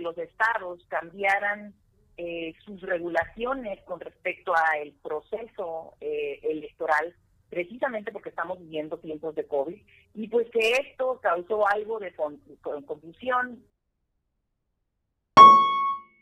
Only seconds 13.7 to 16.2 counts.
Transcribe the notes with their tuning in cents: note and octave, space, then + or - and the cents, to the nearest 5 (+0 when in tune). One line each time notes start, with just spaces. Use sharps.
C#6 -10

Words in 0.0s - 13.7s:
los estados cambiaran eh, sus regulaciones con respecto a el proceso eh, electoral precisamente porque estamos viviendo tiempos de COVID, y pues que esto causó algo de confusión,